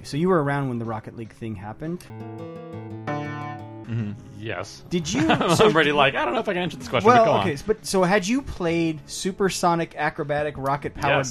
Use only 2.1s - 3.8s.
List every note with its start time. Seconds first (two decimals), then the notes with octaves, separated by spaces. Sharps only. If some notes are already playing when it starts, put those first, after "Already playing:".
Already playing: A2
2.20 A#3
2.38 E3
2.56 A#3
2.73 A2
2.90 A2
3.07 D3 A#3
3.25 A2
3.41 D4
3.59 A2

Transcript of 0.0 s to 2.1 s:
So you were around when the Rocket League thing happened.